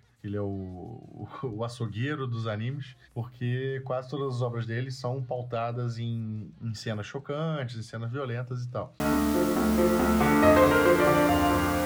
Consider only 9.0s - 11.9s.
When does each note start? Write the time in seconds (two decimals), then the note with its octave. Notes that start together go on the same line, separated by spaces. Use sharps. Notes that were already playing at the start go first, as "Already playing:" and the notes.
Already playing: D2 D3 D#5
9.12 D2
9.35 F3
9.56 D2
9.78 F3
9.99 D2
10.21 D3
10.42 F2 D#5
10.56 C5
10.64 D3
10.71 A#4
10.85 F3 C5
11.00 D5
11.07 D3
11.15 D5
11.29 F2 F5
11.50 F2